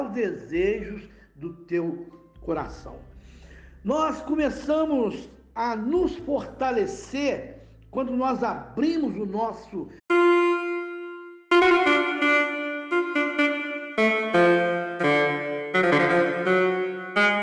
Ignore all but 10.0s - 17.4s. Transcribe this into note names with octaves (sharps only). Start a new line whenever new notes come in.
F4
F4
F#4
F4
D4
D4
F4
D4
D4
A3
F3
F3
D3
F#3
F3
D3
F3
F3
F#3
G#3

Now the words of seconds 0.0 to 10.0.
os desejos do teu coração. Nós começamos a nos fortalecer quando nós abrimos o nosso